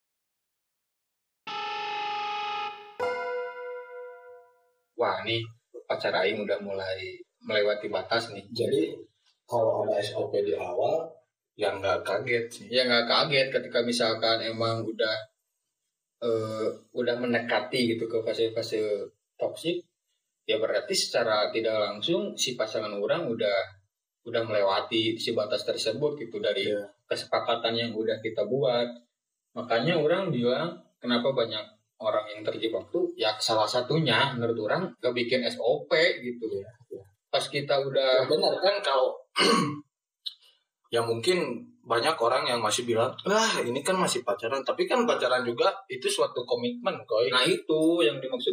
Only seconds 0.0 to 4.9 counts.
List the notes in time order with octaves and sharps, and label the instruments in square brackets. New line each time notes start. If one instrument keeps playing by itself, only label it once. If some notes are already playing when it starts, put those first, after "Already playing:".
[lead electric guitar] G#4 A4
[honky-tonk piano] B4 F5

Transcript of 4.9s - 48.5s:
wah nih pacar aing udah mulai melewati batas nih. Jadi kalau ada SOP di awal ya nggak kaget sih. Ya nggak kaget ketika misalkan emang udah eh, udah mendekati gitu ke fase-fase toksik, ya berarti secara tidak langsung si pasangan orang udah udah melewati si batas tersebut gitu dari Iya. kesepakatan yang udah kita buat. Makanya orang bilang kenapa banyak orang yang terjebak tuh ya salah satunya menurut orang gak bikin SOP gitu. Iya, iya. Pas kita Ya, udah benar kan kalau ya mungkin banyak orang yang masih bilang ah ini kan masih pacaran tapi kan pacaran juga itu suatu komitmen koy nah itu yang dimaksud